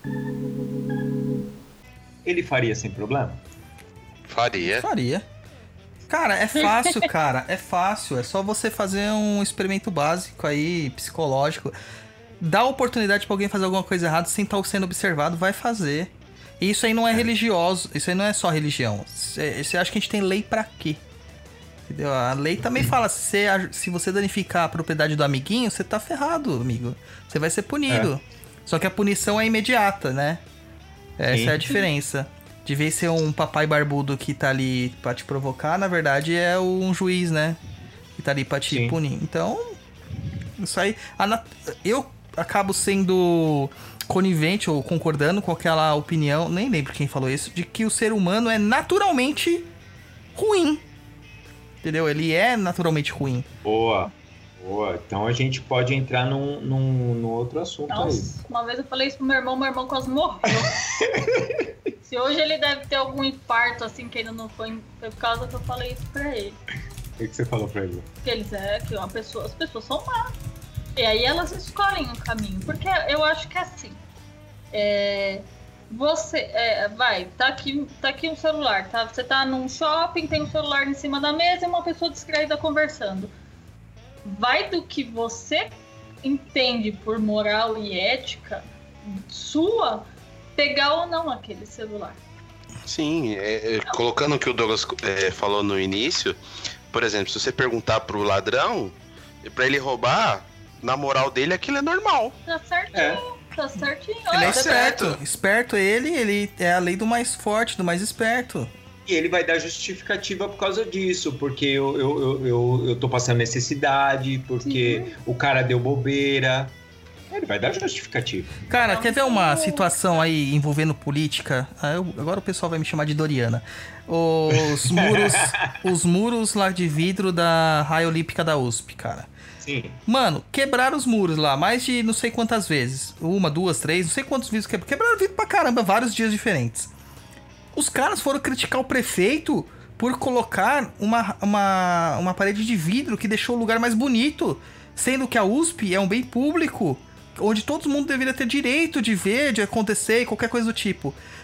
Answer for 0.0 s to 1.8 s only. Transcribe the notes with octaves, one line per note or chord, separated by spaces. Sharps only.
C#3 G#3 B3 A5
G#5